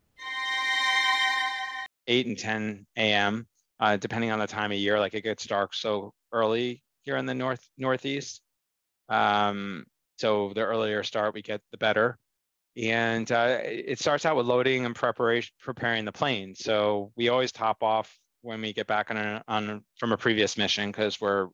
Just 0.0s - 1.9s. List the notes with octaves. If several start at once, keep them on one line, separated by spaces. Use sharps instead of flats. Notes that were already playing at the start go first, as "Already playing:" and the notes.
G5 C6 A#6